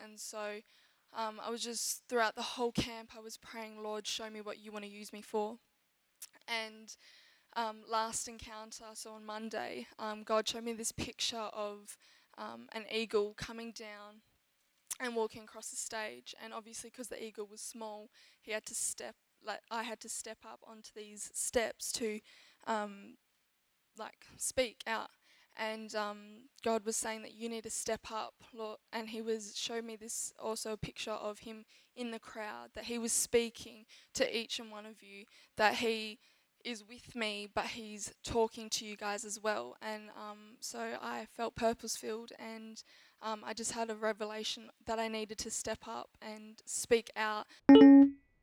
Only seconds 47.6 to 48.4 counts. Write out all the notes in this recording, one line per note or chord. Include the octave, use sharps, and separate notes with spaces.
C#4
A4
C#4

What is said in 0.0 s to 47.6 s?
And so, um, I was just throughout the whole camp, I was praying, Lord, show me what you want to use me for. And um, last encounter, so on Monday, um, God showed me this picture of um, an eagle coming down and walking across the stage. And obviously, because the eagle was small, he had to step. Like I had to step up onto these steps to, um, like speak out. And um, God was saying that you need to step up, Lord. And He was showing me this also a picture of Him in the crowd that He was speaking to each and one of you that He is with me, but he's talking to you guys as well. And um, so I felt purpose filled, and um, I just had a revelation that I needed to step up and speak out,